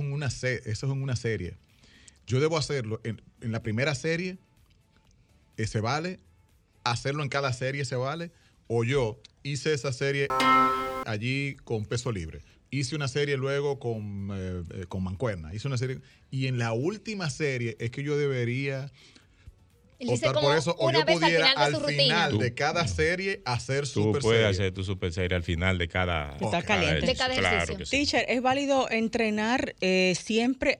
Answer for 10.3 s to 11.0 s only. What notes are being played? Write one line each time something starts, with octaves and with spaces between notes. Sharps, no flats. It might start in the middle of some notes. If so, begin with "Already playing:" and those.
Already playing: C3
C4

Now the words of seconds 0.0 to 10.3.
en una se- eso es una serie. Yo debo hacerlo en, en la primera serie, se vale, hacerlo en cada serie se vale, o yo hice esa serie